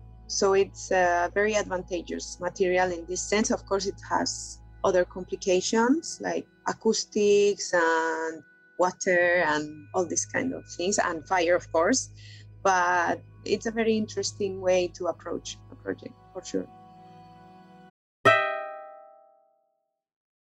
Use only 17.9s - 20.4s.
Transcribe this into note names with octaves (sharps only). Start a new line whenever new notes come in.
D#5 E5 G5